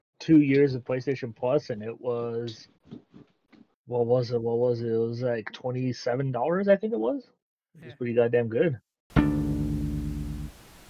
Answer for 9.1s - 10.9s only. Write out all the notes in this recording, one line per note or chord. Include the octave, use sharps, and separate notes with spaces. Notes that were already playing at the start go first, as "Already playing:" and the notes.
G#1 D2 G#2 D4